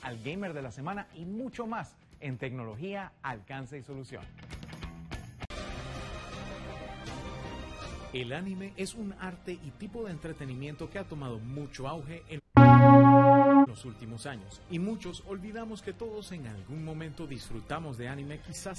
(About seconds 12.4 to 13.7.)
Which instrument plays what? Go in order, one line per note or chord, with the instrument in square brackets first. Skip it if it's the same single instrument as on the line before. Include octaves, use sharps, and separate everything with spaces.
[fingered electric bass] B2 [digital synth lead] C#4